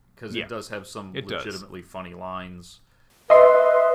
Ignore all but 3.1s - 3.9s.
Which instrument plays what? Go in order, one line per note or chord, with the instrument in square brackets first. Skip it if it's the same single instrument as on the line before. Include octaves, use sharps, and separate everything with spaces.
[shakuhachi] B4 [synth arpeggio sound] D#5 E5 C6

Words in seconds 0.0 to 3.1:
because Yeah. it does have some It does. legitimately funny lines.